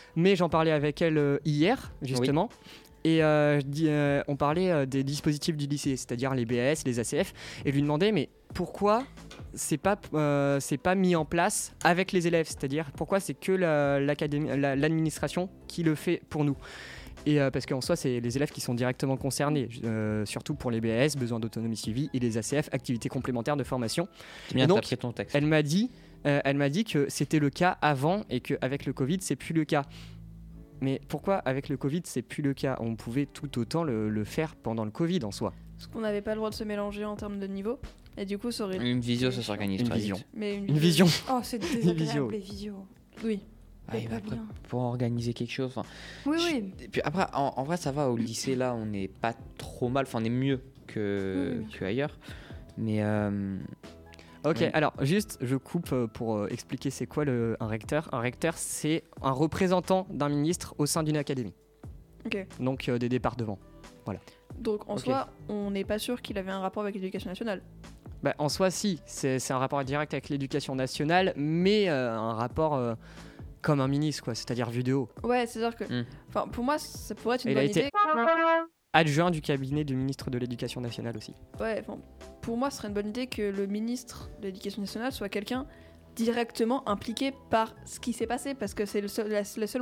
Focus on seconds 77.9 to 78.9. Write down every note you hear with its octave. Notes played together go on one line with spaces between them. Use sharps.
G#4
D#4
A#3
E4
E4